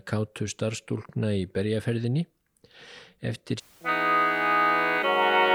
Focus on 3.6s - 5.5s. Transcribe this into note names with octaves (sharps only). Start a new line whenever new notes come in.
E3 B3 D#4 G#4
G#2 F#3 C#4 F#4 A#4